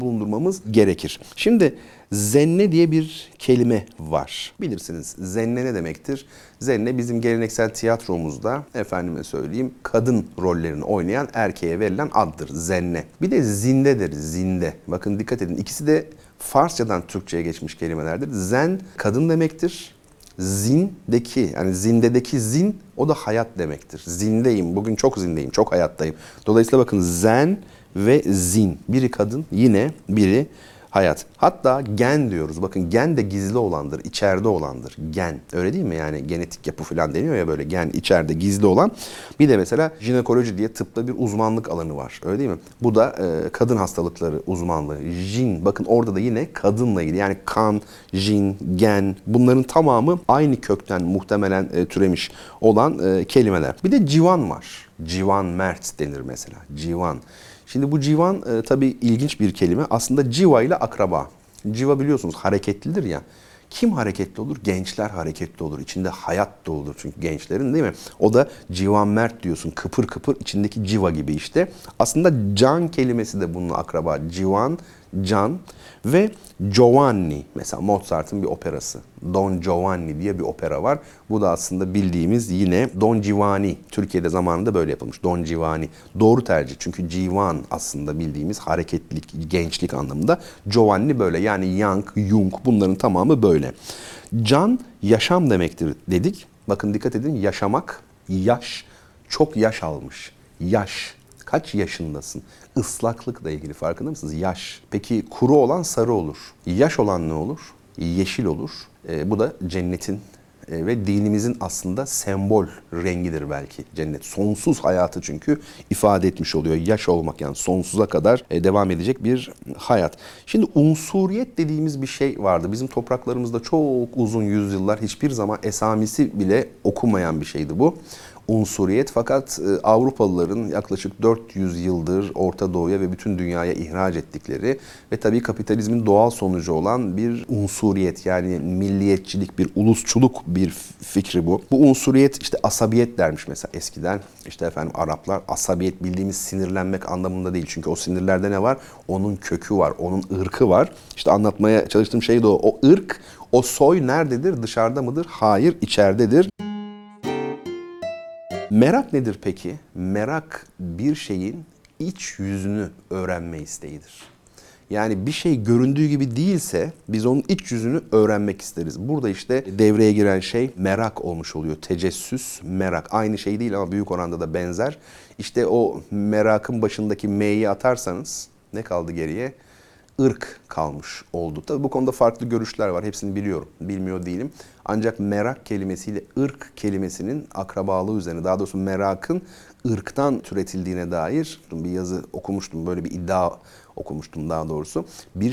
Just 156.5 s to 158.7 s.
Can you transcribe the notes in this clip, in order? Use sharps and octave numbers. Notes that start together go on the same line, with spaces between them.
G#3
C#3 B3 D#4 G4 A4 G5
F4
E5
G4 C#5 D#5 F5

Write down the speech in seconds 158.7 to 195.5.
Merak nedir peki? Merak bir şeyin iç yüzünü öğrenme isteğidir. Yani bir şey göründüğü gibi değilse biz onun iç yüzünü öğrenmek isteriz. Burada işte devreye giren şey merak olmuş oluyor. Tecessüs, merak. Aynı şey değil ama büyük oranda da benzer. İşte o merakın başındaki M'yi atarsanız ne kaldı geriye? Irk kalmış oldu. Tabii bu konuda farklı görüşler var. Hepsini biliyorum. Bilmiyor değilim. Ancak merak kelimesiyle ırk kelimesinin akrabalığı üzerine, daha doğrusu merakın ırktan türetildiğine dair bir yazı okumuştum. Böyle bir iddia okumuştum daha doğrusu. Bir